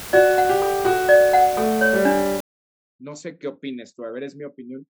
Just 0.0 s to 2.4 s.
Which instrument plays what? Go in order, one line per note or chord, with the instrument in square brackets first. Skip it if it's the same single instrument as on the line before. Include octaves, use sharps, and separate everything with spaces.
[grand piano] F#4 [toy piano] D5
[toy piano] F#5
[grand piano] G4
[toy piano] A4
[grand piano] F#4 [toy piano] A4
[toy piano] D5
F#5
[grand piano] A3 [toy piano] A4
[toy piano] C#5
[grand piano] G3
[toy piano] D4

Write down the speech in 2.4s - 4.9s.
no sé qué opines tú, a ver, es mi opinión.